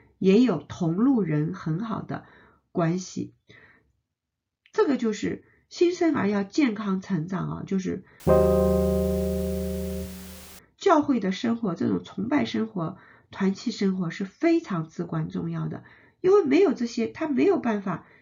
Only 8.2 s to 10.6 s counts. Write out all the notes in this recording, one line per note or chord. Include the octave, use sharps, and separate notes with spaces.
D#2 F#3 G4 C5 D#5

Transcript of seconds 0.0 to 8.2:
也有同路人很好的关系。这个就是新生儿要健康成长啊，就是